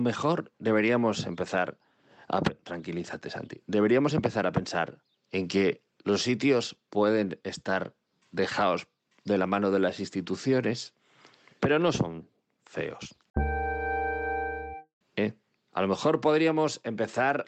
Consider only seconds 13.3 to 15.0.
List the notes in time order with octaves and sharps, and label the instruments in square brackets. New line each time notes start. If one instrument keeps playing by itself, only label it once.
[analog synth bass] D2 [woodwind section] D3 D#3 G5